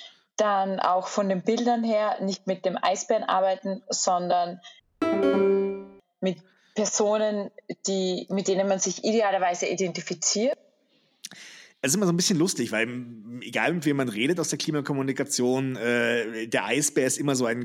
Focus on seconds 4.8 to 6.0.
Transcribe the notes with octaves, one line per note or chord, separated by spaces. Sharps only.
E4
G3
C#4
G3